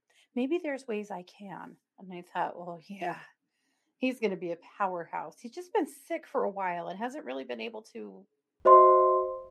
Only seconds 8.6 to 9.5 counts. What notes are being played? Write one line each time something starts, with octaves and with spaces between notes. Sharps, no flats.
F#4 C5 D#5 E5 C6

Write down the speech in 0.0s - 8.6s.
maybe there's ways I can. And I thought, well, yeah. He's going to be a powerhouse. He's just been sick for a while and hasn't really been able to